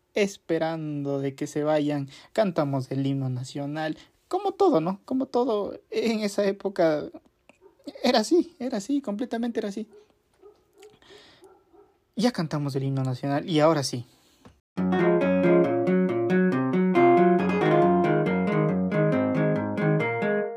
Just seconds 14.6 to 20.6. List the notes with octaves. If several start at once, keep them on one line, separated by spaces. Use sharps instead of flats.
F#2
F#4
F3 G#3
F#2 C#4
F3 G#3
A#2
F#3
A#2
F#3
C3
F#3
C3 F4
F#3
F#2 G#4
G#4
D#3 G#3 F#4
F4
F#2
D#3 G#3
F#2 A#3
D#3 G#3
F#2
D#3 G#3
G#2 C4
D#3 G#3
G#2
D#3 G#3
A#2 A#3
G#3